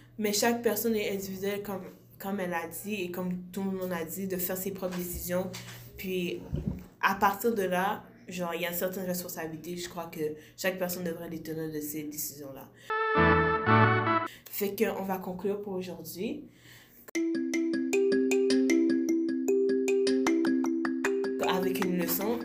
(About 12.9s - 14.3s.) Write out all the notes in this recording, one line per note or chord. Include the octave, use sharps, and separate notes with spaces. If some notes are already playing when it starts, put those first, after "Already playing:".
Already playing: A4
E2 E3 A3 D4
A2 A3 D4 F#4
F#4
E4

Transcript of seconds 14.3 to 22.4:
Fait qu'on va conclure pour aujourd'hui. Avec une leçon.